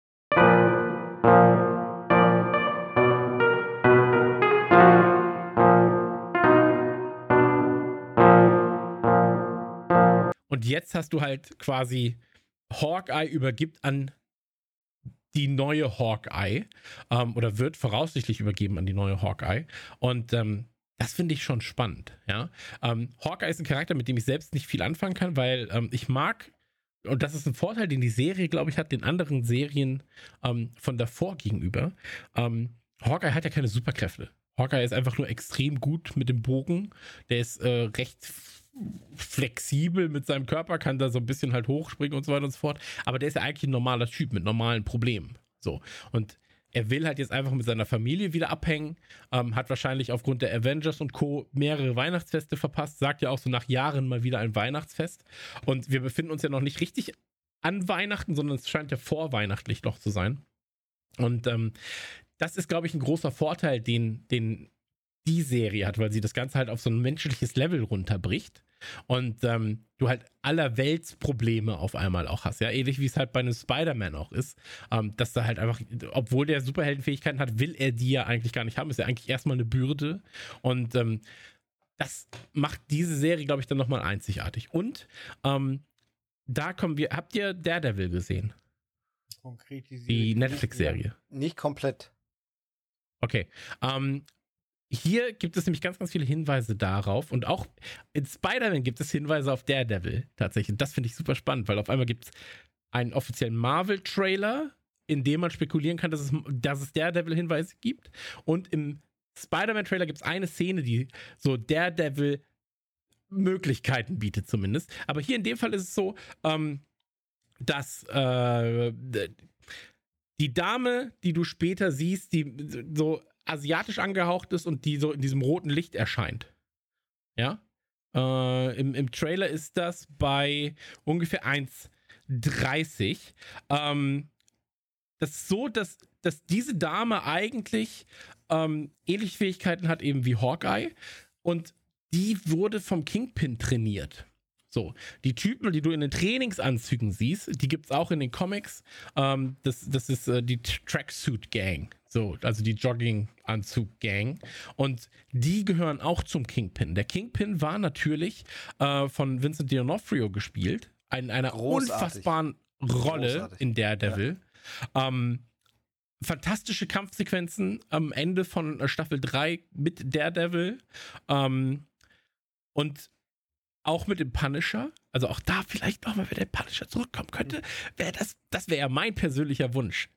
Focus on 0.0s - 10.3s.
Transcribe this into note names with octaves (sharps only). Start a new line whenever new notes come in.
D5
A#2 F3 B4
A#2 F3
A#2 F3 D5
D5
B2 D5
A#4
B2 B4
A#4
G#4
A#2 F3 F4
F#4
F4
A#2 F3
F4
B2 D#4
B2 D4
A#2 F3
A#2 F3
A#2 F3